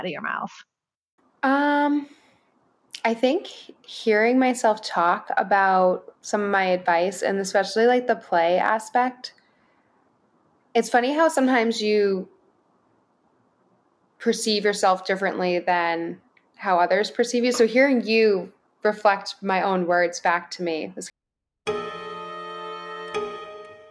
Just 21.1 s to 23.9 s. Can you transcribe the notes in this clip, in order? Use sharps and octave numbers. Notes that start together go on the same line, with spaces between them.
F3 D4 G#4 A4 D#5
G#4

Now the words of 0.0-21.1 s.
of your mouth? Um, I think hearing myself talk about some of my advice and especially like the play aspect. It's funny how sometimes you perceive yourself differently than how others perceive you. So hearing you reflect my own words back to me was